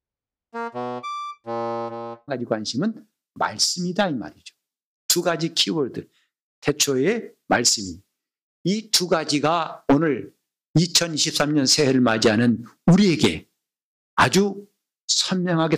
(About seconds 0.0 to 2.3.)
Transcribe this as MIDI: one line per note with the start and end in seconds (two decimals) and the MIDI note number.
0.54 0.67 58
0.74 0.98 47
1.03 1.31 86
1.46 1.89 46
1.90 2.13 46